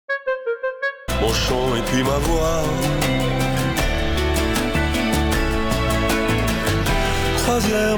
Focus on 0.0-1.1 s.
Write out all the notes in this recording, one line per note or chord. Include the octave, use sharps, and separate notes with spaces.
C#5
C5
A#4
C5
C#5